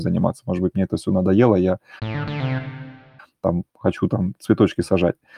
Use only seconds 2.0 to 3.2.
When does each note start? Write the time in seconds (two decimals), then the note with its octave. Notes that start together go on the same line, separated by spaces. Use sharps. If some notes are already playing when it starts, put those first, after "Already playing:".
2.02 A2
2.14 D3
2.28 D3
2.40 C3